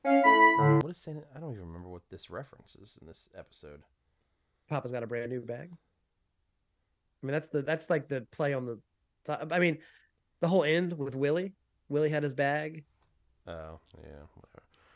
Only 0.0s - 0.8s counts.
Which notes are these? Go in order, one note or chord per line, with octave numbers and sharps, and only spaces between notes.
C#4 F5
A3 E4 B5
A2 D3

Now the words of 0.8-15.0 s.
What is Santa? I don't even remember what this references in this episode. Papa's got a brand new bag. I mean, that's the that's like the play on the top. I mean, the whole end with Willie. Willie had his bag. Oh, yeah, whatever.